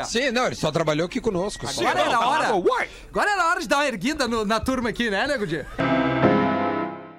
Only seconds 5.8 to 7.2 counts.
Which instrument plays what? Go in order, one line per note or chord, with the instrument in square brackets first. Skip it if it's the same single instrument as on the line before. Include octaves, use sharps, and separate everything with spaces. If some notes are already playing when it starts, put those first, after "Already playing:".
Already playing: [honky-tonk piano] C#2 C3 E3
G2 E3 G#3 C4 F4